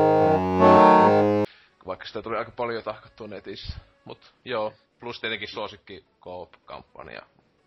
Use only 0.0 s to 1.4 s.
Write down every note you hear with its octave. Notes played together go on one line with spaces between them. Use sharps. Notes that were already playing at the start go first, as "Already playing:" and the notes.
Already playing: G#2 D#3
F#2
D#3 F#3 A3
G#2